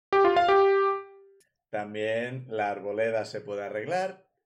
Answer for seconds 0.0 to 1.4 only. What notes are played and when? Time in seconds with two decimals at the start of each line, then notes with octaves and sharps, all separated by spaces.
0.13 G4
0.25 F4
0.36 F5
0.48 G4